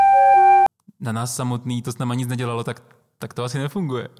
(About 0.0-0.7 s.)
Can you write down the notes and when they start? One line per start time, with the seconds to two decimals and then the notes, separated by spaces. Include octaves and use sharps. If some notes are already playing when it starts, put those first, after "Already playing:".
Already playing: G5
0.13 C#5
0.34 F#4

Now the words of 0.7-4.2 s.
na nás samotný to s náma nic nedělalo, tak, tak to asi nefunguje.